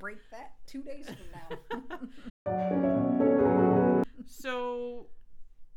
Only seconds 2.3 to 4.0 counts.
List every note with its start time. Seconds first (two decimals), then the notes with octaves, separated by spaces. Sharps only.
2.46 F#3 D5 F#5
2.71 C#4
2.83 C#5 E5
2.95 B2
3.20 C#4 A4 C#5
3.39 G#4 B4
3.45 F#3
3.57 F#4 A4
3.70 B2
3.76 G#4 B4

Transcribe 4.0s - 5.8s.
So,